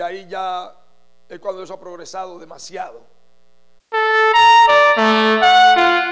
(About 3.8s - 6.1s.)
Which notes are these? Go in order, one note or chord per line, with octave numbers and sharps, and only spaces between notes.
A4
A#5
D5
A3
F#5
F4